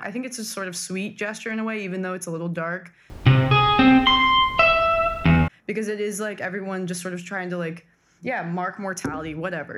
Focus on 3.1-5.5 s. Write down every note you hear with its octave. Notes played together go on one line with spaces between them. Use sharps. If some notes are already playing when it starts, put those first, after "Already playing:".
C3
G#4
C4
C6
E5
E2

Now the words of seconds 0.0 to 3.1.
I think it's a sort of sweet gesture in a way, even though it's a little dark,